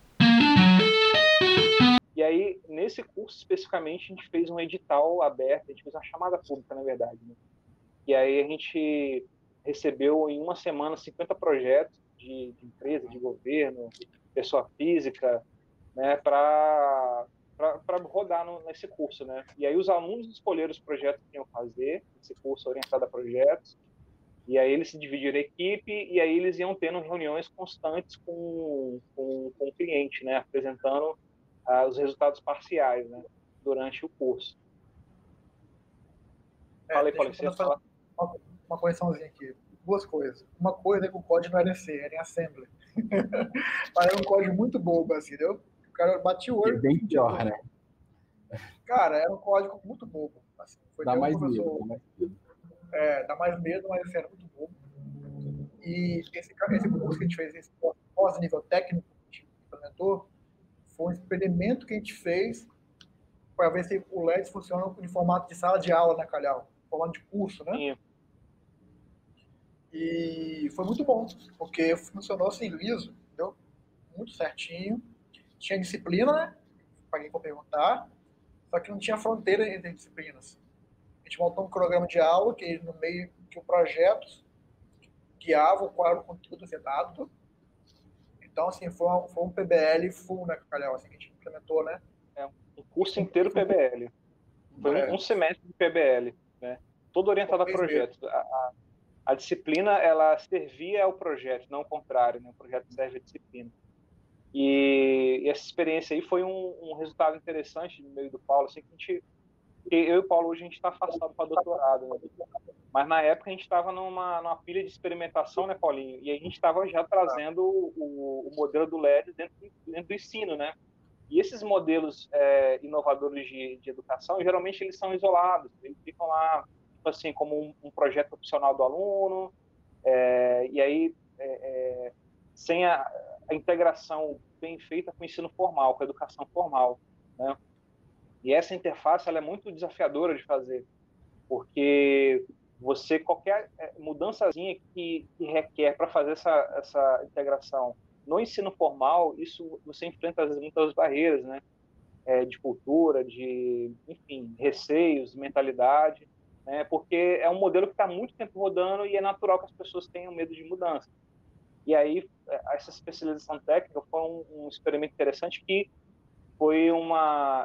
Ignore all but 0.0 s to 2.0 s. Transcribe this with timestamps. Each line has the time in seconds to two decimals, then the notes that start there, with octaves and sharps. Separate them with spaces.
0.21 A#3
0.41 D4
0.57 F#3
0.80 A4
1.15 D#5
1.42 F#4
1.58 A4
1.81 B3